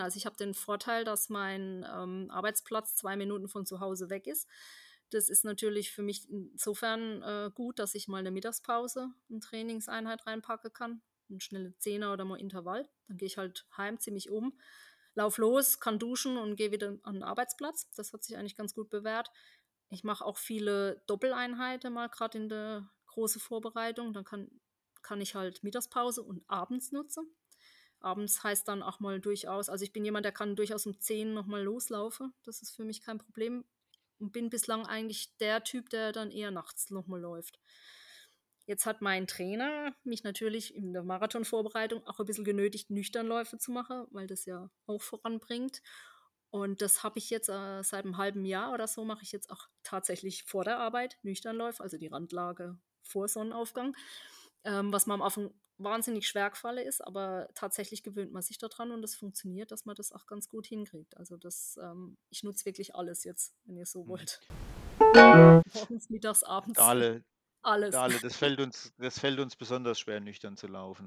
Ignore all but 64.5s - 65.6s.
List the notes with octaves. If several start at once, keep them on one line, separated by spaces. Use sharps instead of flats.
A4
A#3 F#4 A#4 C5 D#5 G#5 F#6
E3 E4 B4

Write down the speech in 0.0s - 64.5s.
Also ich habe den Vorteil, dass mein ähm, Arbeitsplatz zwei Minuten von zu Hause weg ist. Das ist natürlich für mich insofern äh, gut, dass ich mal eine Mittagspause, eine Trainingseinheit reinpacken kann. Ein schnelle Zehner oder mal Intervall. Dann gehe ich halt heim, ziehe mich um, lauf los, kann duschen und gehe wieder an den Arbeitsplatz. Das hat sich eigentlich ganz gut bewährt. Ich mache auch viele Doppeleinheiten mal gerade in der großen Vorbereitung. Dann kann kann ich halt Mittagspause und abends nutzen. Abends heißt dann auch mal durchaus, also ich bin jemand, der kann durchaus um 10 nochmal loslaufen. Das ist für mich kein Problem. Und bin bislang eigentlich der Typ, der dann eher nachts nochmal läuft. Jetzt hat mein Trainer mich natürlich in der Marathonvorbereitung auch ein bisschen genötigt, Nüchternläufe zu machen, weil das ja auch voranbringt. Und das habe ich jetzt äh, seit einem halben Jahr oder so, mache ich jetzt auch tatsächlich vor der Arbeit Nüchternläufe, also die Randlage vor Sonnenaufgang ähm, was mir am Anfang wahnsinnig schwer gefallen ist, aber tatsächlich gewöhnt man sich daran und es funktioniert, dass man das auch ganz gut hinkriegt. Also das, ähm, ich nutze wirklich alles jetzt, wenn ihr so wollt.